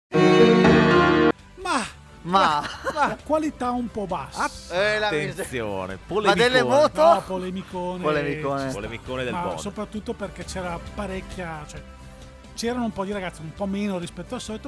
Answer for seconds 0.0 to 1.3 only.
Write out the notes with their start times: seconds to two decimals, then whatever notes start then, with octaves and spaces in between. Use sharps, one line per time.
0.14 D#3 F#3 F#4
0.39 A#3
0.64 D#2
0.91 F4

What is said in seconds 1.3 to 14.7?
Ma Ma. la qualità un po' bassa. Eh. Attenzione. Ma Polemicone. delle moto? No, polemicone. Polemicone. Polemicone del Ma Bond. soprattutto perché c'era parecchia. Cioè, c'erano un po' di ragazze un po' meno rispetto al solito,